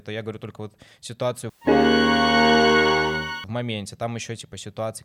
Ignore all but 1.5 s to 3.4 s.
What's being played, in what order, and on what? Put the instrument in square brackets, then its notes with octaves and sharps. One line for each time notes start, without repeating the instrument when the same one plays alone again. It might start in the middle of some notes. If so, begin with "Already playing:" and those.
[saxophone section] D#2 [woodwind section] A#3 [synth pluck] C#4 D#4 G#4 [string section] A#5 C#6 F#6